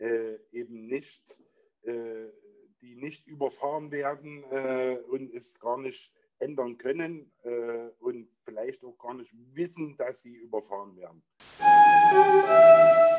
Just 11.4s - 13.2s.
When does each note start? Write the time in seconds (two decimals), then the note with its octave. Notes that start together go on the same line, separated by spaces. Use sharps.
11.63 G#5
12.14 G4
12.46 E5